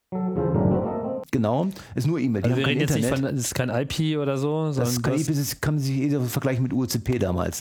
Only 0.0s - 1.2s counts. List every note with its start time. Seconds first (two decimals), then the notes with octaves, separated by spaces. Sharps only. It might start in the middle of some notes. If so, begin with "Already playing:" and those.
0.12 F#3 A4
0.36 E2 C#3 F4 A4 C5
0.54 G#1 F#2 A2 C#3 D4 A#4
0.71 C4 D4 F#4 B4
0.84 A3 A#3 A4 D#5
1.04 C4